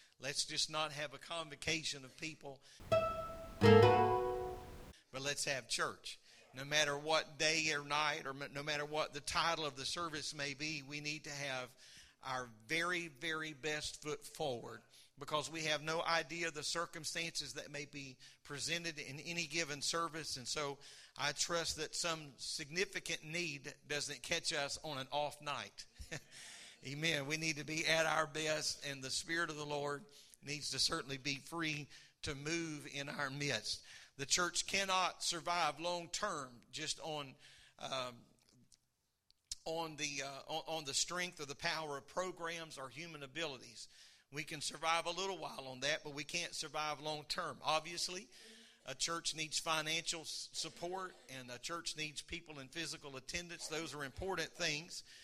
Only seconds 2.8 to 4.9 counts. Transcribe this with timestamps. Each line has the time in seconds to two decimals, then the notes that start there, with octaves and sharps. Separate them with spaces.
2.92 E5
3.61 G#2 A#3 A4
3.82 F#4 B4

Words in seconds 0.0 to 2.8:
let's just not have a convocation of people,